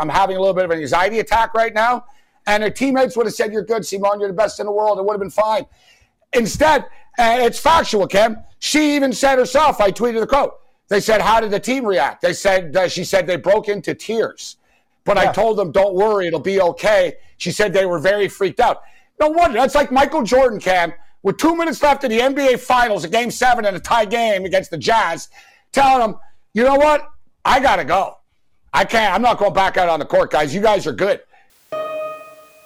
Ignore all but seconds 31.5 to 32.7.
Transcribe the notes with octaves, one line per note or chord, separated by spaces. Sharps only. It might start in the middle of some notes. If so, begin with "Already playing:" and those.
D#5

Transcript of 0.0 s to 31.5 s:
I'm having a little bit of an anxiety attack right now. And her teammates would have said, You're good, Simone. You're the best in the world. It would have been fine. Instead, and it's factual, Kim. She even said herself, I tweeted the quote. They said, How did the team react? They said, uh, She said they broke into tears. But yeah. I told them, Don't worry, it'll be okay. She said they were very freaked out. No wonder. That's like Michael Jordan, Cam, with two minutes left in the NBA Finals, a game seven and a tie game against the Jazz, telling them, You know what? I got to go. I can't. I'm not going back out on the court, guys. You guys are good.